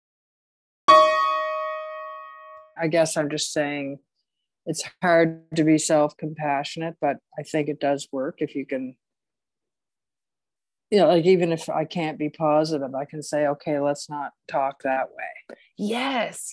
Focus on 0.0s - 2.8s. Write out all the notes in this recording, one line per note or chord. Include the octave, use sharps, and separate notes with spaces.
D#5 C#6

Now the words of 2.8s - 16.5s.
I guess I'm just saying it's hard to be self compassionate, but I think it does work if you can. You know, like even if I can't be positive, I can say, okay, let's not talk that way. Yes.